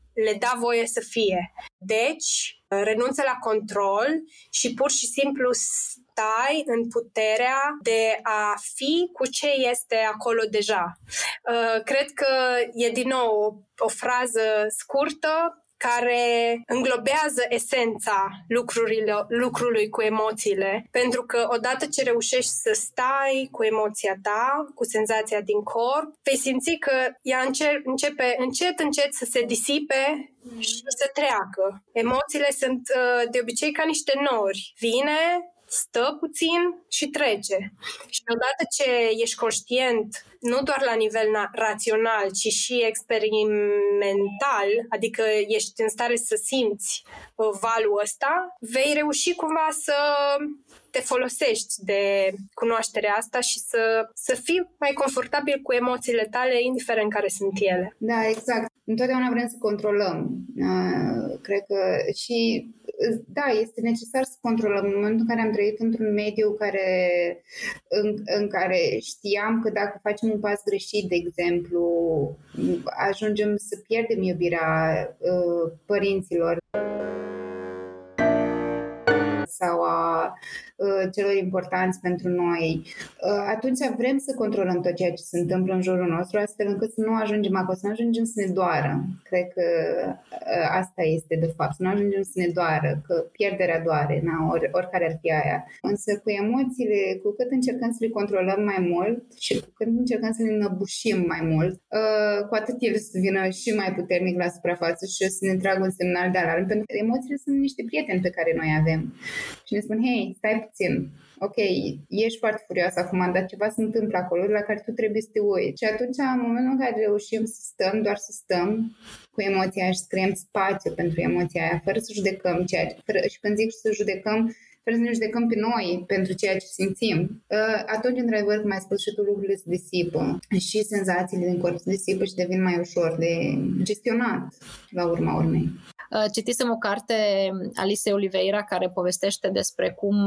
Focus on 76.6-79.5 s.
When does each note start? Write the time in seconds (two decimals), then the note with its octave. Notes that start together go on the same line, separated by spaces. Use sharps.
76.74 C2 G#3 C5 D#5
77.00 F#2 C5
78.18 A#1 A#2 D4 D#4 E5 G6 B6
79.07 G#2 C#3 D4 A#4 F#5 F#6 A6